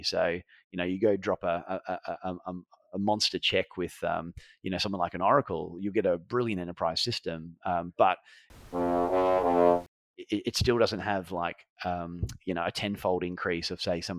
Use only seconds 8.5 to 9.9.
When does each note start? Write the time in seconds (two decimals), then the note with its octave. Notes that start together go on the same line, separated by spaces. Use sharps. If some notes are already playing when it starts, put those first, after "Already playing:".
8.73 F2
9.08 F#2
9.41 F2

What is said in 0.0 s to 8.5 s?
So you know, you go drop a a, a, a, a monster check with um, you know someone like an Oracle, you get a brilliant enterprise system, um, but